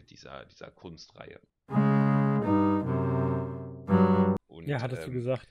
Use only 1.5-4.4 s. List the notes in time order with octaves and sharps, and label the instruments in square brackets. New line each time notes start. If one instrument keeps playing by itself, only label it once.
[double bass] C#3 G#3
G2 D#4
F#2 C3
G2 F#3